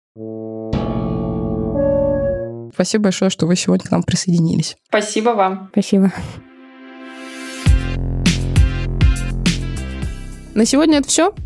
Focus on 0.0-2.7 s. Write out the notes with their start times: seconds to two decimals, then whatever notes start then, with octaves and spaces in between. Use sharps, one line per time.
0.17 A2
0.73 F1 A#1
1.74 D4 C#5
2.28 A#2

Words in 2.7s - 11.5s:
Спасибо большое, что вы сегодня к нам присоединились. Спасибо вам. Спасибо. На сегодня это все.